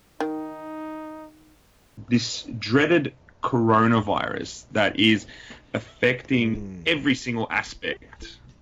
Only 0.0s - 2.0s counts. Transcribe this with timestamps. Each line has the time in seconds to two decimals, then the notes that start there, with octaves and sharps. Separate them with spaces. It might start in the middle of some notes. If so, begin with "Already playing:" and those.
0.20 D#3 D#4